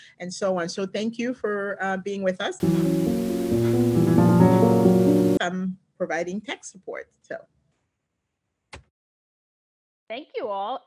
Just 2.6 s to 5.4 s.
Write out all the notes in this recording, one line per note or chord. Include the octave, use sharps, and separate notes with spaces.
E3 F#3
C#4
A#3
F4
A#2
B3
E3 G3
E3
A#2 F3
F3
C#3 F#3
A#3
F#3
D4